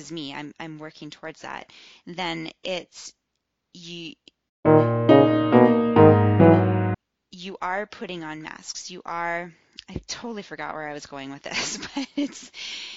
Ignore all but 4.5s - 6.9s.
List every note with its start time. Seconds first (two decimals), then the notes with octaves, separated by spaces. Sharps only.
4.65 A#2 D#3
5.09 C#3 D#4
5.52 B2 A#3
5.96 G#2 D#3
6.39 E3 F#3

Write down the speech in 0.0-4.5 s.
is me, I'm, I'm working towards that, then it's, you,